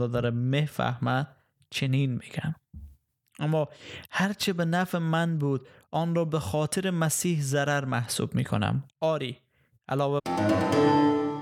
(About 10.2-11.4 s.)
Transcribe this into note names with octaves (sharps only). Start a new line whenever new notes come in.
F2
G#2
F#2
G2
D3